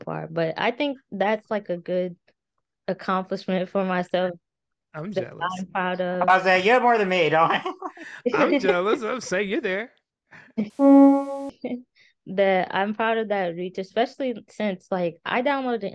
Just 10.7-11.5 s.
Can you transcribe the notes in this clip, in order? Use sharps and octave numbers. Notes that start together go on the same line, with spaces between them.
C#4